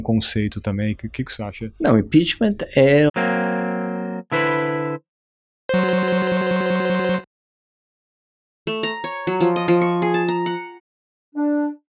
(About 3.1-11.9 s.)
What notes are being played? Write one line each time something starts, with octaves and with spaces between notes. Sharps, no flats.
F#3 A#3 C4
D3 E4 B4 C5
F#3 C5
A3
A#5
C#5
F#3
F3
D#5
F3
C#6
G#4
A5
A#5
F#5
D4